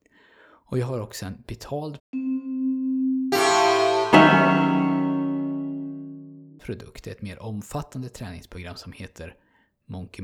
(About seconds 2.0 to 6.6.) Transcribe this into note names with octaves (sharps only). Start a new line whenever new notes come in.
C4
A2 G4 F5 C6
D#3 F#3 C#4 E5